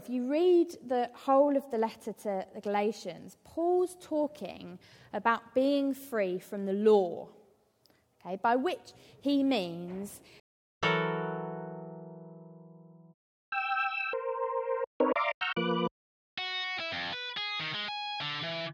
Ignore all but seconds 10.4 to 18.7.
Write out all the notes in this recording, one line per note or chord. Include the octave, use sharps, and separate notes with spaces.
E3 F#3 F#4 A4 A#4
G5 E6
A#4 C5
C4 D#4 A#4 B4 C#5
D5 E5 F5 A#5 C6 D6
F#5 A#5 C#6 E6 F6 G6
F3 A#3 B4 D6 F#6
F#4
E4
F2
B4
G#4
D#3
G#3
G#5
D3
E3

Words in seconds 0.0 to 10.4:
if you read the whole of the letter to the Galatians, Paul's talking about being free from the law, okay, by which he means